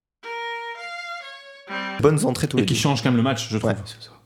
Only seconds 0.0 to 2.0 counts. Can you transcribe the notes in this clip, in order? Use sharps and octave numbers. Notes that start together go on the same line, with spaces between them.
A#4
F5
C#5
G3 C4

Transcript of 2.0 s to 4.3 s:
bonnes entrées tous et les qui deux. change quand même le match, je trouve. Ouais.